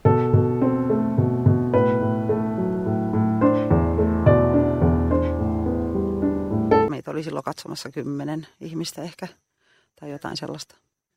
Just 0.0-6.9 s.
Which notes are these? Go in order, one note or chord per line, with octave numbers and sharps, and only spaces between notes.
B2 A4
B2
C4
A3
B2
B2
A2 B4
A2
A3
F#3
A2
A2
D4 C5
E2
A3
B2 D5
D4
E2
D4 C5
A2
B3
G3
D4
A2
A4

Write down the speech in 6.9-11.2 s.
meitä oli silloin katsomassa kymmenen ihmistä ehkä, tai jotain sellaista.